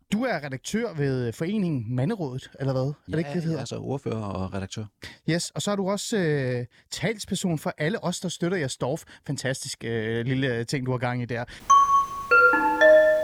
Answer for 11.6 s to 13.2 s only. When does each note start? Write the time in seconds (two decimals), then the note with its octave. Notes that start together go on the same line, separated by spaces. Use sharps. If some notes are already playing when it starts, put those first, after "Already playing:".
11.70 C#6
12.31 B4
12.53 D#4
12.81 D#5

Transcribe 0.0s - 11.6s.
Du er redaktør ved foreningen Manderådet, eller hvad? Ja, er det ikke det, det hedder? altså ordfører og redaktør. Yes, og så er du også øh, talsperson for alle os, der støtter jer Storf. Fantastisk øh, lille ting, du har gang i der.